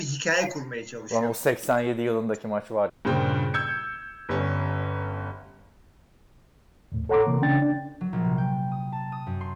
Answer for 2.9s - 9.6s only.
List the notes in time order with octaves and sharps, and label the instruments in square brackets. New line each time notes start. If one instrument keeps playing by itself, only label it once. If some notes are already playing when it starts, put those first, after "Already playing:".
[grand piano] G2 A#2 C#3 C5 G5
E6 G6 G#6 C#7
G1 G3 C#4
[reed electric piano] D#2 A2
A4 C#5 F#5 A#5 C6 D6
C3 E3 A#3
C#3 C#4 D4 G5 A6
D4
[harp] F#3
A#1
C3
G5
D#6
A5
D#6
F#2
C6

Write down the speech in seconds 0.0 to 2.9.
hikaye kurmaya çalışıyor. Lan o 87 yılındaki maç var